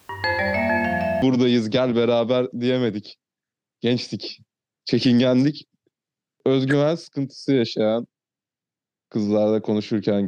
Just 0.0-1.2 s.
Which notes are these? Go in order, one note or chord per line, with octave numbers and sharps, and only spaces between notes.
G2
F2 C5
G3 D5
A#3 E5
F2
F3 F5
E5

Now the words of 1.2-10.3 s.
buradayız gel beraber diyemedik. Gençtik. Çekingendik. Özgüven sıkıntısı yaşayan kızlarla konuşurken